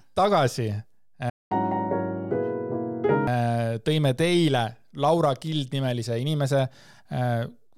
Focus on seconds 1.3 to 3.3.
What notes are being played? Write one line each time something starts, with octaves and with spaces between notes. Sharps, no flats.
G#2 F#3 C#4 E4 F#5 A#5
F#5 A#5
G#2 F#3 C#4 E4 A#4 C#5
B2 A#3 E4 G#4 B4
B2 A#3 E4
G#4
C#3 G#3 D#4 A#4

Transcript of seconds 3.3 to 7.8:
tõime teile Laura Kild nimelise inimese äh,